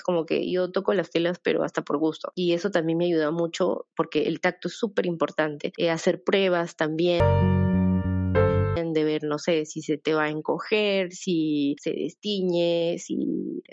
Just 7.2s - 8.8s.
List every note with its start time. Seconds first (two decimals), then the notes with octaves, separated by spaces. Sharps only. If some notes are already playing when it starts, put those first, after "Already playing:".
Already playing: F#1 A#4 D5
7.42 F#3
7.73 F#2
8.04 F#2
8.35 G1 A4 C5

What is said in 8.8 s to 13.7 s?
de ver, no sé, si se te va a encoger, si se destiñe, si,